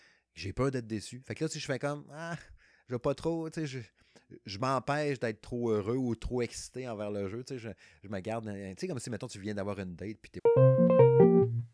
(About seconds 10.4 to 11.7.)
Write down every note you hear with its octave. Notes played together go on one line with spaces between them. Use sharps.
A#4
C3 C5
F3 A#3
C5
C3 A#4
F3 A#3 G4
A#2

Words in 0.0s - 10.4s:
J'ai peur d'être déçu. Fait que là, si je fais comme ah, je veux pas trop, tu sais, je, je m'empêche d'être trop heureux ou trop excité envers le jeu, tu sais, je, je me garde, tu sais, comme si, mettons, tu viens d'avoir une date puis t'es